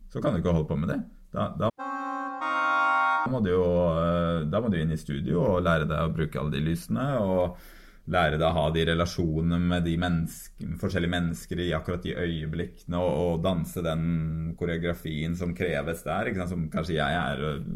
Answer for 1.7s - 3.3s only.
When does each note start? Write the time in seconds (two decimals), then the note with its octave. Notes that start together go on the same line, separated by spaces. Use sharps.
1.79 C4 C#4 C5
2.41 C4 D#4 F5 A#5 C#6 D#6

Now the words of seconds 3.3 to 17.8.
må du jo eh, da må du inn i studio og lære deg å bruke alle de lysene. og lære deg å ha de relasjonene med de menneske, forskjellige mennesker i akkurat de øyeblikkene, og, og, danse den koreografien som kreves der, som kanskje jeg er